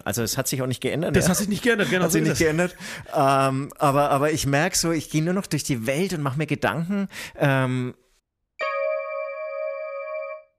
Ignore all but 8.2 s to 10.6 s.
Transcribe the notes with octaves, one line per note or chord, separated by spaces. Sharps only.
C#5 D#5 D7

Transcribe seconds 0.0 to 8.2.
Also es hat sich auch nicht geändert. Das ja. hat sich nicht geändert, genau Hat sich nicht geändert. Ähm, aber, aber ich merke so, ich gehe nur noch durch die Welt und mache mir Gedanken. Ähm,